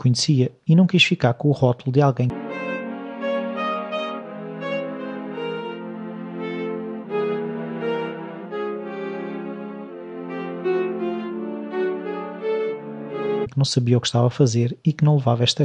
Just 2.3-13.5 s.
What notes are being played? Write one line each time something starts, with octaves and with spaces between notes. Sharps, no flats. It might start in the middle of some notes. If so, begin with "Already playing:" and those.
Already playing: D3 F#3 A#3 C#4
C5
G3 A#3 C#4
C#5
D#5
D#5
E3 G#3 C4
C#5
C5
A#4
F3 A3 C4
A4
E3 G3 A#3 G#4
A#4
F3 G#3 C#4 G#4
G4
F3 A3 C4
G4
F#4
F4
F#3 A3 D4
F#4
G#4
A4
D3 F3 A3 C#4
G#4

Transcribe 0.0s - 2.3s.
conhecia e não quis ficar com o rótulo de alguém